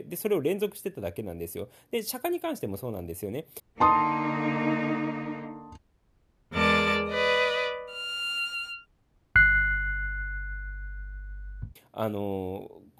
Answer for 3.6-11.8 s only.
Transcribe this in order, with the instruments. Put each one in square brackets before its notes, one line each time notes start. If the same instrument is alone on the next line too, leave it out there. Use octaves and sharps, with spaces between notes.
[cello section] D3 A#3 D#4 [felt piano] A5 C6 D#6
[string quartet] E2 G#3 A#4 D5 A5 A6
B4 D5 D#5
F6
[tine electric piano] G1 F#6 C7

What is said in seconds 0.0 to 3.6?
で、それを連続してただけなんですよ。で、釈迦に関してもそうなんですよね。